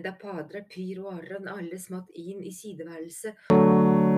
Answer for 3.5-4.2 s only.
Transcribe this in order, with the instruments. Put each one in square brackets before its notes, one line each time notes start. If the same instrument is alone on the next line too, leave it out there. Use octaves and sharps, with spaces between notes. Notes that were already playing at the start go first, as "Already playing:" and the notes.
Already playing: [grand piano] D3 F#3 A3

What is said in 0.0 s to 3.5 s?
da Padre, Pyr og Aron alle smatt inn i sideværelset